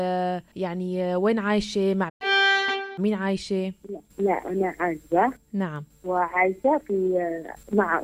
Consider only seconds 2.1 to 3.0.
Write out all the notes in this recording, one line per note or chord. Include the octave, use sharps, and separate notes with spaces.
G4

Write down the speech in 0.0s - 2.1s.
آه، يعني آه، وين عايشة؟ مع